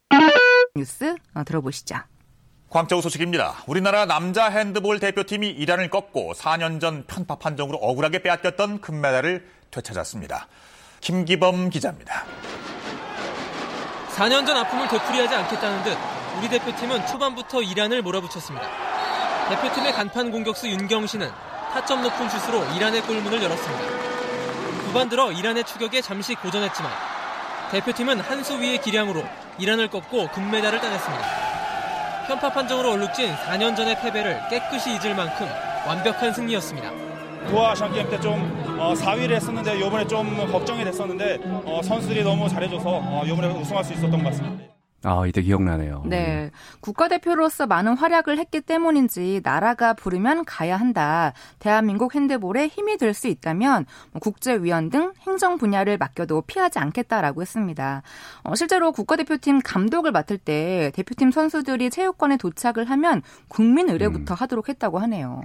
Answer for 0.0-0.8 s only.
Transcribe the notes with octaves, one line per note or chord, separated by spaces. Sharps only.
C#4
D#4
D5
B4